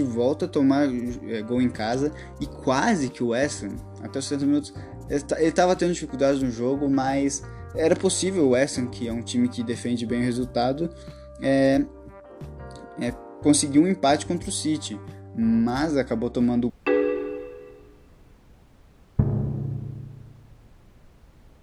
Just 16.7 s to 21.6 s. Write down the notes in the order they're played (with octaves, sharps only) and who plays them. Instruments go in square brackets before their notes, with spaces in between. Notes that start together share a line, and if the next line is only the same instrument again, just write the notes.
[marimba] D4 F#4 G#4 B4
[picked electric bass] D2 A2 C#3 G#3